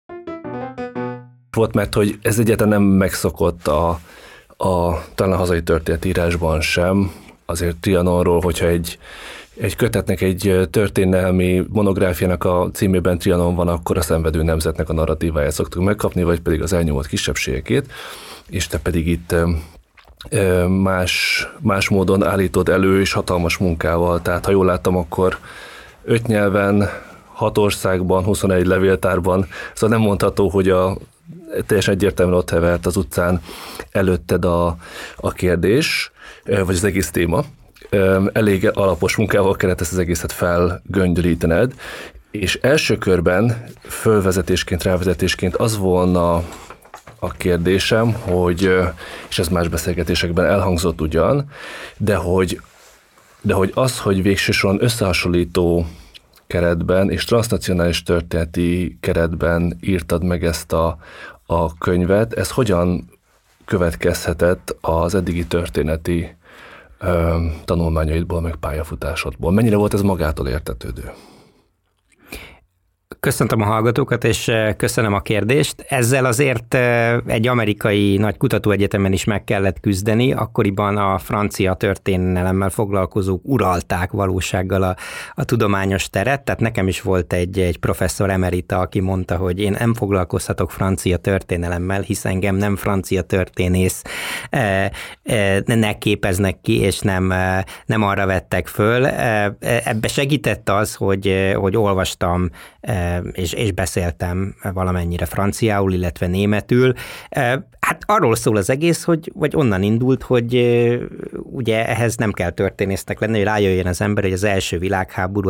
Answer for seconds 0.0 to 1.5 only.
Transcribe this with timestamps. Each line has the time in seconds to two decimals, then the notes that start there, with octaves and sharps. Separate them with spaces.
0.09 F4
0.27 E4
0.44 B2 D4
0.53 B3
0.61 C4
0.78 B3
0.95 B2 B3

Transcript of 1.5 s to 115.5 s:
volt, mert hogy ez egyáltalán nem megszokott a, a talán a hazai történetírásban sem, azért Trianonról, hogyha egy, egy kötetnek, egy történelmi monográfiának a címében Trianon van, akkor a szenvedő nemzetnek a narratíváját szoktuk megkapni, vagy pedig az elnyomott kisebbségét, és te pedig itt más, más módon állítod elő, és hatalmas munkával. Tehát, ha jól láttam, akkor öt nyelven, hat országban, 21 levéltárban, szóval nem mondható, hogy a teljesen egyértelműen ott hevert az utcán előtted a, a kérdés, vagy az egész téma. Elég alapos munkával kellett ezt az egészet felgöngyölítened, és első körben fölvezetésként, rávezetésként az volna a kérdésem, hogy, és ez más beszélgetésekben elhangzott ugyan, de hogy, de hogy az, hogy végsősorban összehasonlító keretben és transnacionális történeti keretben írtad meg ezt a, a könyvet, ez hogyan következhetett az eddigi történeti ö, tanulmányaidból, meg pályafutásodból? Mennyire volt ez magától értetődő? Köszöntöm a hallgatókat, és eh, köszönöm a kérdést. Ezzel azért eh, egy amerikai nagy kutatóegyetemen is meg kellett küzdeni, akkoriban a francia történelemmel foglalkozók uralták valósággal a, a tudományos teret, tehát nekem is volt egy, egy professzor emerita, aki mondta, hogy én nem foglalkozhatok francia történelemmel, hisz engem nem francia történész eh, ne képeznek ki, és nem, nem arra vettek föl. Ebbe segített az, hogy, hogy olvastam és, és beszéltem valamennyire franciául, illetve németül. Hát arról szól az egész, hogy vagy onnan indult, hogy ugye ehhez nem kell történésznek lenni, hogy rájöjjön az ember, hogy az első világháború